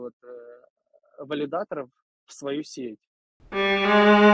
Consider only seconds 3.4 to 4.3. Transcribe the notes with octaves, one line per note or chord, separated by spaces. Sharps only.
G3
G#3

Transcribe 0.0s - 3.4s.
вот э, валидаторов в свою сеть.